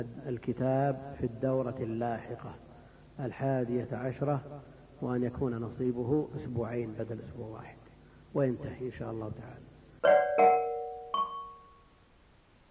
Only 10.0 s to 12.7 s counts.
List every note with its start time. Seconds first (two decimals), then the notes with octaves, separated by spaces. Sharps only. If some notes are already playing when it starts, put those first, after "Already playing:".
10.04 B4 C#5 D5 F#5
10.38 A#4 F#5
11.14 C#6